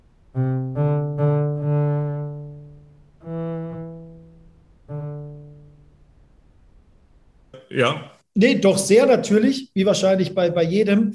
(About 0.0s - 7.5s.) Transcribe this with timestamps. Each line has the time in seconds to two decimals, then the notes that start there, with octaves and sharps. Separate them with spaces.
0.35 C3
0.76 D3
1.18 D3
1.60 D3
3.24 E3
4.89 D3